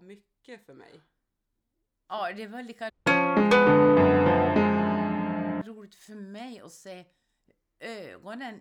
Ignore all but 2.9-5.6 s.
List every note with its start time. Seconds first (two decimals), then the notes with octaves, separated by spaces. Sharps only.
3.06 F3 C#4
3.37 G#3
3.51 B3
3.67 D3
3.97 F#2
4.26 F3
4.56 G#3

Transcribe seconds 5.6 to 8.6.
roligt för mig att se ögonen